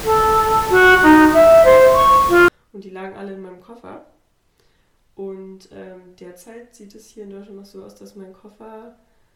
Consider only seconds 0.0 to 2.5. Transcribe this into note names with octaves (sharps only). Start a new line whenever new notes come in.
A4
F#4
D#4
E5
C5
C#6
F4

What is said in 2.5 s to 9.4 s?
und die lagen alle in meinem Koffer. Und ähm, derzeit sieht es hier in Deutschland noch so aus, dass mein Koffer